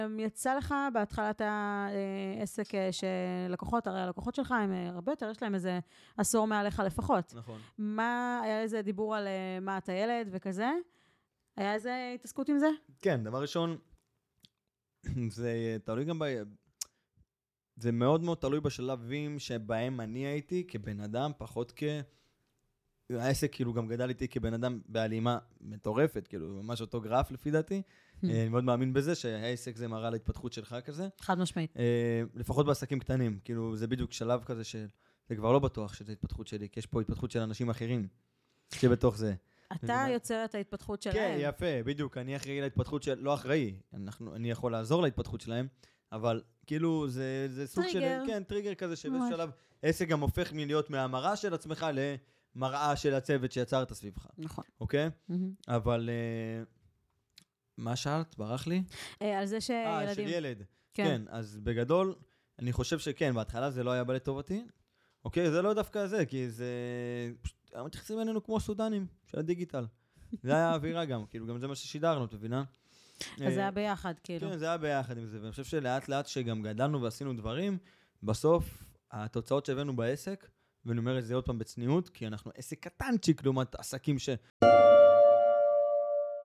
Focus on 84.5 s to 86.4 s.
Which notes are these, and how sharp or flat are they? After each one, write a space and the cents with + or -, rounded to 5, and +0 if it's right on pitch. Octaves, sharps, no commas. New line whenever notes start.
D5 -15 F5 -5